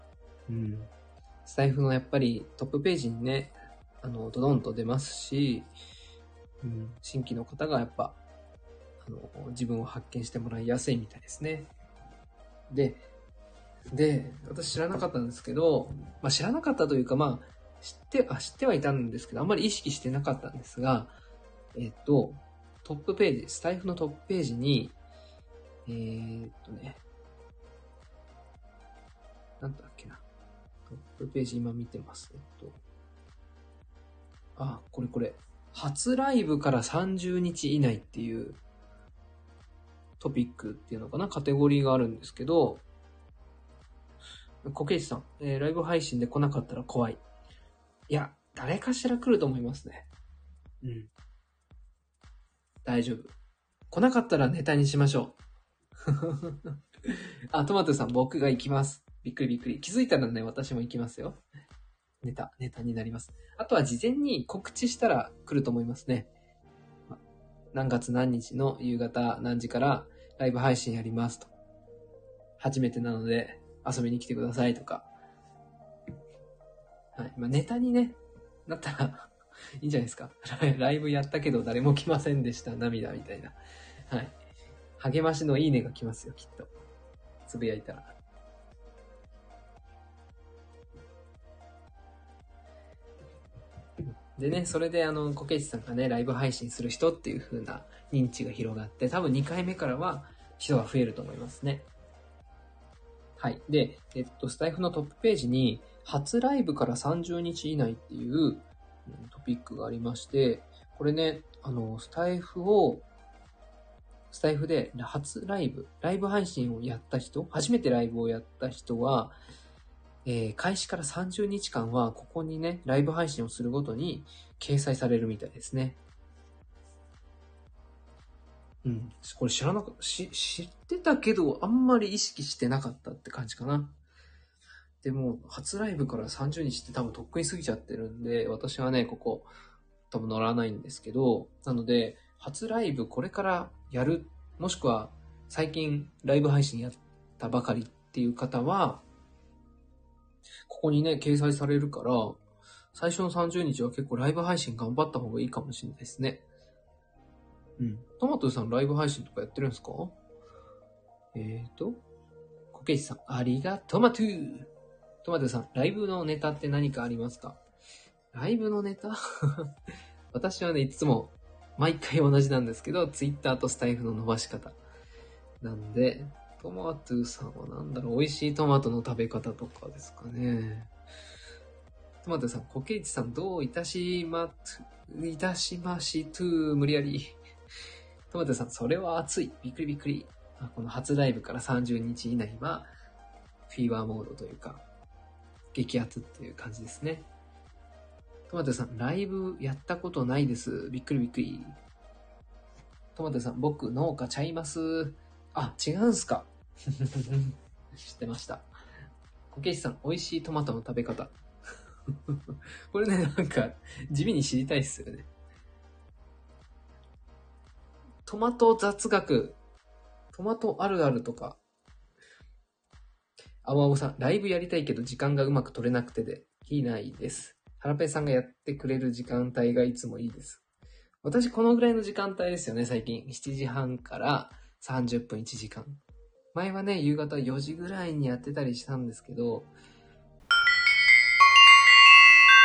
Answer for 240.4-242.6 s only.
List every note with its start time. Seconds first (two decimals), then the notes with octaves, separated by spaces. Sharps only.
240.51 F6
240.67 B6
240.87 C#7
241.08 C7
241.40 C#6
241.56 F7
241.67 C7
241.87 B6
242.06 E7
242.48 G6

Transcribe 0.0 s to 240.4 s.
うん。スタイフのやっぱりトップページにね、あの、ドドンと出ますし、うん、新規の方がやっぱ、あの、自分を発見してもらいやすいみたいですね。で、で、私知らなかったんですけど、まあ知らなかったというか、まあ、知って、あ、知ってはいたんですけど、あんまり意識してなかったんですが、えっと、トップページ、スタイフのトップページに、えー、っとね、なんだっけな。トップページ今見てます。えっと、あ、これこれ。初ライブから30日以内っていう トピックっていうのかな？カテゴリーがあるんですけど、コケイさん、えー、ライブ配信で来なかったら怖い。いや、誰かしら来ると思いますね。うん。大丈夫。来なかったらネタにしましょうあ、トマトさん、僕が行きます。びっくりびっくり。気づいたらね、私も行きますよ。ネタ、ネタになります。あとは事前に告知したら来ると思いますね。何月何日の夕方何時からライブ配信やりますと。初めてなので遊びに来てくださいとか。はい。まあ、ネタにね、なったらいいんじゃないですか。ライブやったけど誰も来ませんでした。涙みたいな。はい。励ましのいいねが来ますよ、きっと。つぶやいたら。でね、それであの、コケチさんがね、ライブ配信する人っていう風な認知が広がって、多分2回目からは 人が増えると思いますね。はい。で、えっと、スタイフのトップページに、初ライブから30日以内っていう トピックがありまして、これね、あの、スタイフを、スタイフで初ライブ、ライブ配信をやった人、初めてライブをやった人は、えー開始から30日間は、ここにね、ライブ配信をするごとに 掲載されるみたいですね。うん。これ知らなかし、知ってたけど、あんまり意識してなかったって感じかな。でも、初ライブから30日って多分とっくに過ぎちゃってるんで、私はね、ここ、多分乗らないんですけど、なので、初ライブこれからやる、もしくは最近ライブ配信やったばかりっていう方は、ここにね、掲載されるから、最初の30日は結構ライブ配信頑張った方がいいかもしれないですね。うん。トマトさんライブ配信とかやってるんですか？えーと、コケイさん、ありがとまトゥートマトさん、ライブのネタって何かありますか？ライブのネタ？私はね、いつも毎回同じなんですけど、ツイッターとスタイフの伸ばし方。なんで、トマトさんはなんだろう、美味しいトマトの食べ方とかですかね。トマトさん、コケイチさん、どういたしま、いたしましと無理やり。トマトさん、それは熱い。びっくりびっくり。この初ライブから30日以内は、フィーバーモードというか、激アツっていう感じですね。トマトさん、ライブやったことないです。びっくりびっくり。トマトさん、僕、農家ちゃいます。あ、違うんすか。知ってました。コケイチさん、美味しいトマトの食べ方。これね、なんか、地味に知りたいっすよね。トマト雑学、トマトあるあるとか。青青さん、ライブやりたいけど時間がうまく取れなくてで、いないです。ハラペさんがやってくれる時間帯がいつもいいです。私このぐらいの時間帯ですよね、最近。7時半から30分1時間。前はね、夕方4時ぐらいにやってたりしたんですけど、